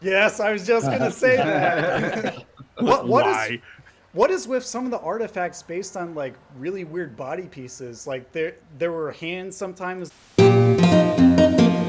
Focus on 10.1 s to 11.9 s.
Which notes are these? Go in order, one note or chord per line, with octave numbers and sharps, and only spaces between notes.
A#2 G4
F3 F4
D#4
F2 C4
D#4
F3 A#3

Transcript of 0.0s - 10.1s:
Yes, I was just gonna say that. what what is Why? What is with some of the artifacts based on like really weird body pieces? Like there there were hands sometimes.